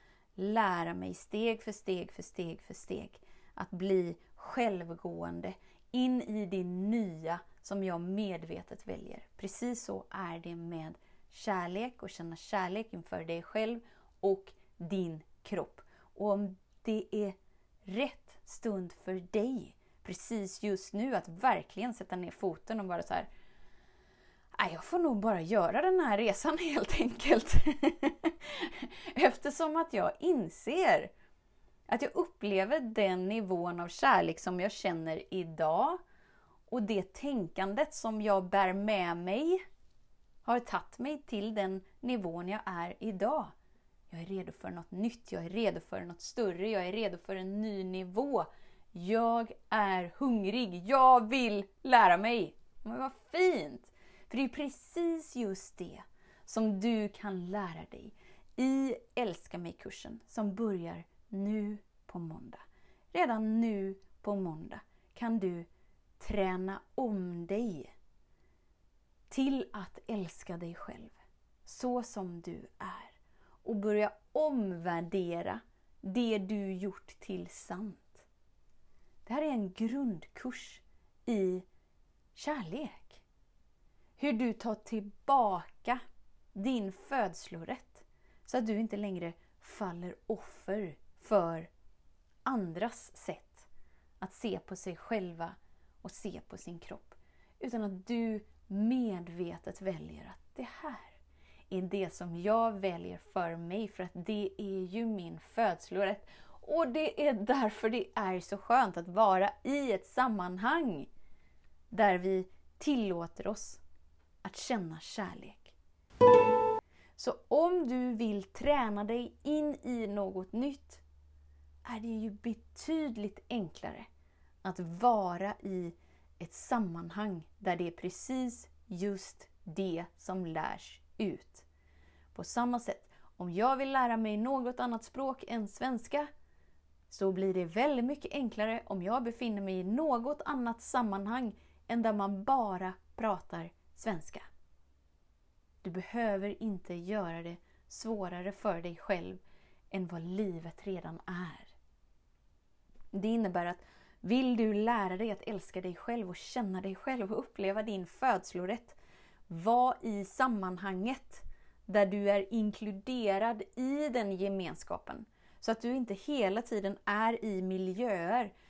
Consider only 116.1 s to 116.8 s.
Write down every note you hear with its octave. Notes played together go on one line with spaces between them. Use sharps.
B4
A5
A4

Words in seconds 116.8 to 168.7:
Så om du vill träna dig in i något nytt är det ju betydligt enklare att vara i ett sammanhang där det är precis just det som lärs ut. På samma sätt, om jag vill lära mig något annat språk än svenska så blir det väldigt mycket enklare om jag befinner mig i något annat sammanhang än där man bara pratar svenska. Du behöver inte göra det svårare för dig själv än vad livet redan är. Det innebär att vill du lära dig att älska dig själv och känna dig själv och uppleva din födslorätt, var i sammanhanget där du är inkluderad i den gemenskapen. Så att du inte hela tiden är i miljöer